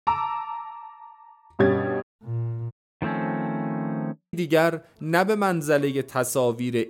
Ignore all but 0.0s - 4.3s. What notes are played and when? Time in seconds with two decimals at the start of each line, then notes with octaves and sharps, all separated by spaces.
0.07 A5 A#5 D6 E6
1.59 G2 B2 G3 C#4 G#6 A6
2.24 A#2
3.02 D#3 F3 A3 C4 C#4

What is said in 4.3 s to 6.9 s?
دیگر نه به منزله تصاویر